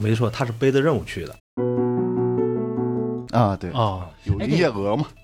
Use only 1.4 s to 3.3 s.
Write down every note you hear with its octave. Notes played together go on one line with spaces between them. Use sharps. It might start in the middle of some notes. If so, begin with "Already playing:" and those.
B2 B4
B2
F#3
B2
B2 A4
A3
B2
A3